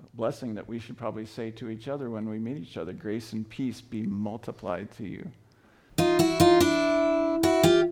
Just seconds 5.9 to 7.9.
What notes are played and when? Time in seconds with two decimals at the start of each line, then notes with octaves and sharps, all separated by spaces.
5.98 D#4 F4
6.19 E4 F#4
6.40 D#4 F4
6.60 D4 E4
7.43 E4 F#4
7.63 F4 G4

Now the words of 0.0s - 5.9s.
blessing that we should probably say to each other when we meet each other grace and peace be multiplied to you